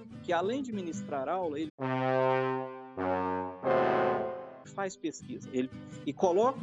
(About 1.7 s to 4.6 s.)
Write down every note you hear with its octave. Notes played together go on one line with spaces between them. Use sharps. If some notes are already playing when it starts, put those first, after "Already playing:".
C3
F#2
E2 A2 C3 G#3 F#4 C5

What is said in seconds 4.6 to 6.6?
faz pesquisa. Ele e coloca